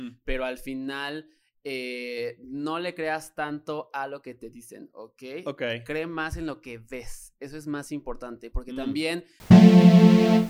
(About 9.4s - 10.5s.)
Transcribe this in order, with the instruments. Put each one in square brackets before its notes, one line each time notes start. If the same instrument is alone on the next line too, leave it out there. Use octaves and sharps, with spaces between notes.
[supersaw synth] F3 A3 [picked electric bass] F#3 G#3